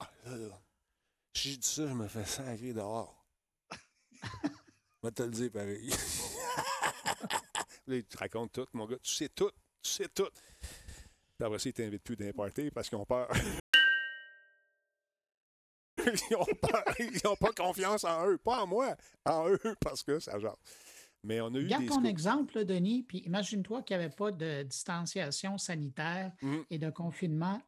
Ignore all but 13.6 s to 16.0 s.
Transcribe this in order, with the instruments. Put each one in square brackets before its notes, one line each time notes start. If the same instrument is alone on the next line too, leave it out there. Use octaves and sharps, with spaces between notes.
[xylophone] G6 A#6 F7 F#7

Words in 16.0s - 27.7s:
ils ont n'ont pas confiance en eux. Pas en moi, en eux, parce que ça genre. Mais on a eu Garde des ton exemple, là, Denis, puis imagine-toi qu'il n'y avait pas de distanciation sanitaire Mhm. et de confinement.